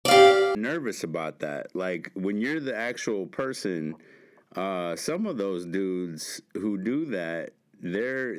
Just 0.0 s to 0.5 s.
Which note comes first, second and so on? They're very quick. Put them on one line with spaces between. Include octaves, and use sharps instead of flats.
D5 F5 G4